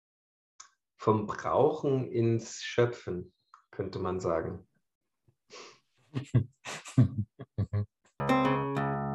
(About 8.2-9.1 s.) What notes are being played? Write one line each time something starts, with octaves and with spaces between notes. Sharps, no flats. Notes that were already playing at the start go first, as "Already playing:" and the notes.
Already playing: C#2
C4
C#3
C#2